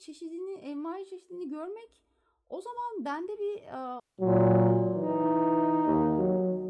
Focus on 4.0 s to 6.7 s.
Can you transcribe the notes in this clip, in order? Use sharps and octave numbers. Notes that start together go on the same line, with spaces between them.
A#2 F#3
E3 D#4
D#2
F#3